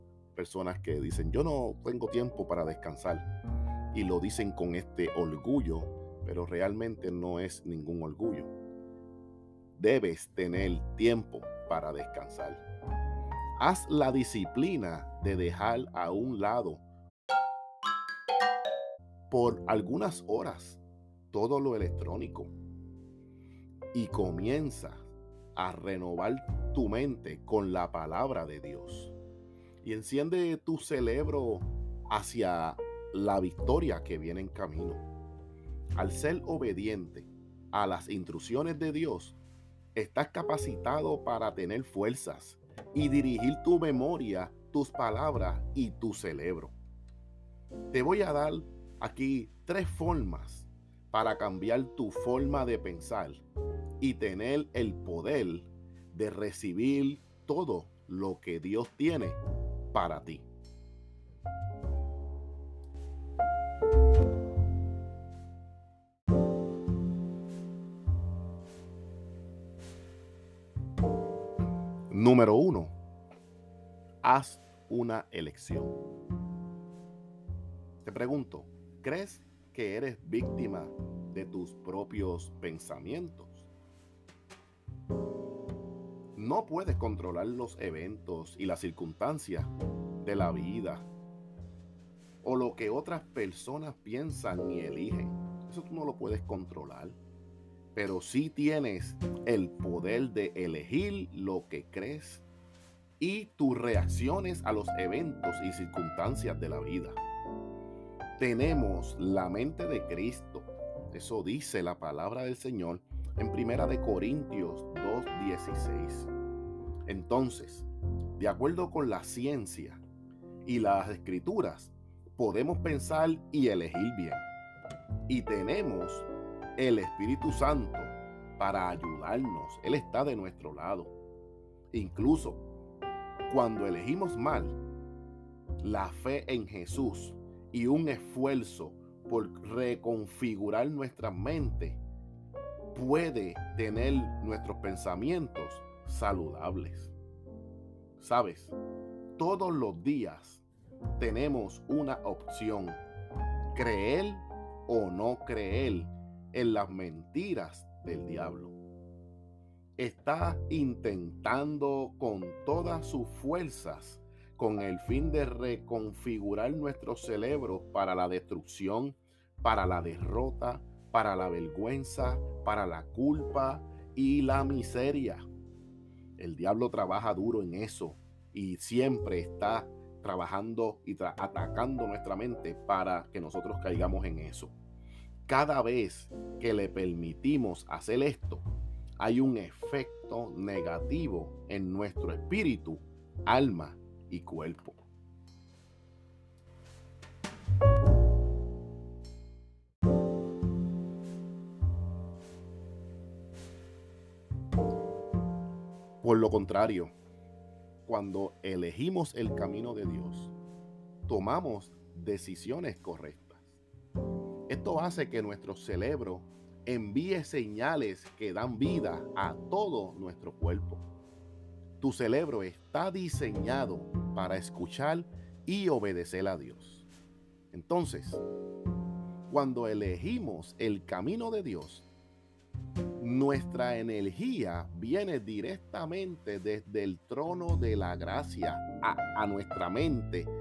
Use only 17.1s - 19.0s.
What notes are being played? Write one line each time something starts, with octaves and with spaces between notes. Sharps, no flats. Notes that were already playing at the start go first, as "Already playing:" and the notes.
C5 G5 A#5 F6
C6 D6 E6 G#6
G#6
B4 C5 F#5 G5 A5
F#5 B5 D6 G6 A#6
C#5 D#5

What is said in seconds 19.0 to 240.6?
por algunas horas todo lo electrónico y comienza a renovar tu mente con la palabra de Dios. Y enciende tu cerebro hacia la victoria que viene en camino. Al ser obediente a las instrucciones de Dios, estás capacitado para tener fuerzas y dirigir tu memoria, tus palabras y tu cerebro. Te voy a dar aquí tres formas para cambiar tu forma de pensar y tener el poder de recibir todo lo que Dios tiene para ti. Número uno, haz una elección. Te pregunto, ¿crees que eres víctima de tus propios pensamientos? No puedes controlar los eventos y las circunstancias de la vida o lo que otras personas piensan y eligen. Eso tú no lo puedes controlar. Pero sí tienes el poder de elegir lo que crees y tus reacciones a los eventos y circunstancias de la vida. Tenemos la mente de Cristo. Eso dice la palabra del Señor en Primera de Corintios 2:16. Entonces, de acuerdo con la ciencia y las escrituras, podemos pensar y elegir bien. Y tenemos el Espíritu Santo para ayudarnos. Él está de nuestro lado. Incluso cuando elegimos mal, la fe en Jesús y un esfuerzo por reconfigurar nuestra mente puede tener nuestros pensamientos saludables. Sabes, todos los días tenemos una opción, creer o no creer en las mentiras del diablo. Está intentando con todas sus fuerzas con el fin de reconfigurar nuestro cerebro para la destrucción, para la derrota, para la vergüenza, para la culpa y la miseria. El diablo trabaja duro en eso y siempre está trabajando y atacando nuestra mente para que nosotros caigamos en eso. Cada vez que le permitimos hacer esto, hay un efecto negativo en nuestro espíritu, alma y cuerpo. Por lo contrario, cuando elegimos el camino de Dios, tomamos decisiones correctas. Esto hace que nuestro cerebro envíe señales que dan vida a todo nuestro cuerpo. Tu cerebro está diseñado para escuchar y obedecer a Dios. Entonces, cuando elegimos el camino de Dios, nuestra energía viene directamente desde el trono de la gracia a, nuestra mente